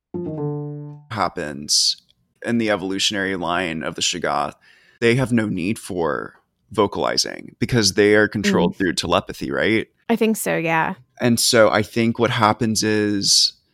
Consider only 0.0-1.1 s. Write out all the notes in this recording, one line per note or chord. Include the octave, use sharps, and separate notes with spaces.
F3
D#3
D3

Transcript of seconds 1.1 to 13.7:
happens in the evolutionary line of the Shagath, they have no need for vocalizing because they are controlled mm. through telepathy, right? I think so, yeah. And so I think what happens is